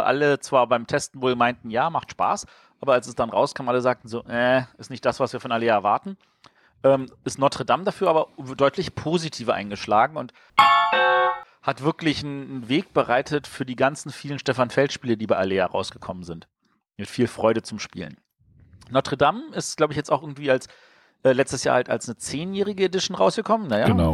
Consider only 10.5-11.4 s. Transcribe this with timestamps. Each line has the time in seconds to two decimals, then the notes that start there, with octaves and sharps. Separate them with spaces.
10.59 F5 G#5 A5 C#6 E6
10.93 F#4 C5 A5